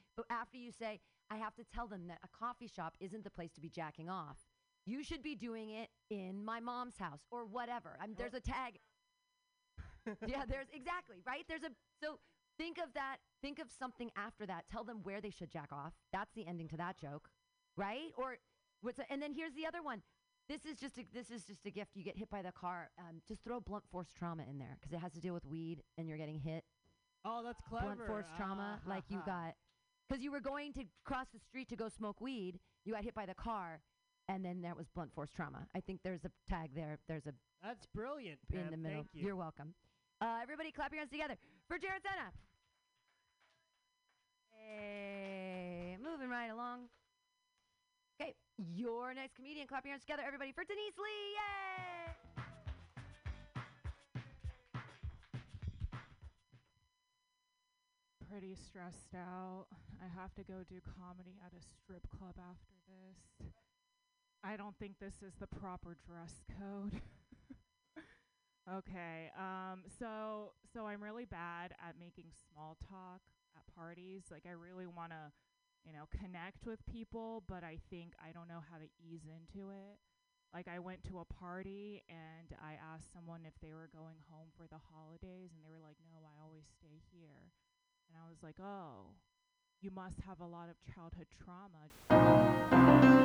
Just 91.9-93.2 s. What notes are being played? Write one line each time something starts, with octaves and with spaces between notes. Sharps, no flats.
C2 A#2 F3 D#4
C2 C3 F3 C4
D4
C4